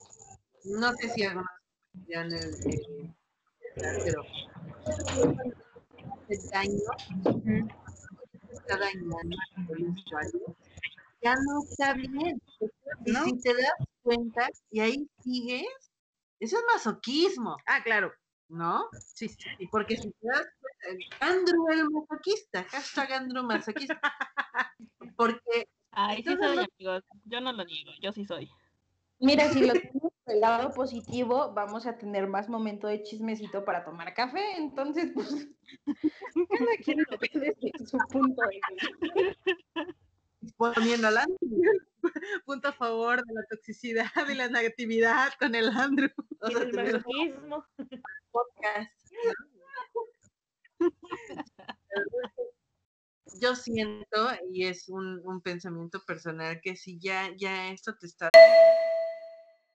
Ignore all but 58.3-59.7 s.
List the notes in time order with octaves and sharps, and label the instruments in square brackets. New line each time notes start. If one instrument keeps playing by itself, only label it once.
[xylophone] E5